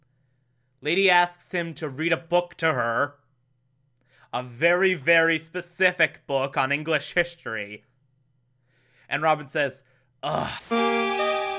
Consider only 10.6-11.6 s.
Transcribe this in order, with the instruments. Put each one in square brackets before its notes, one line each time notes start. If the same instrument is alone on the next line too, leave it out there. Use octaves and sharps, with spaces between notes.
[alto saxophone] A#3 [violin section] G4 G#5 D6
[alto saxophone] D#5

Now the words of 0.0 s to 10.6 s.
Lady asks him to read a book to her. A very, very specific book on English history. And Robin says, Ugh,